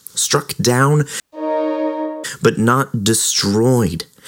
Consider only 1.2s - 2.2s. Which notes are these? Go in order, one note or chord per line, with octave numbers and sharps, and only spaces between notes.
D#4 A#4 C#5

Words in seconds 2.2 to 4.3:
but not destroyed.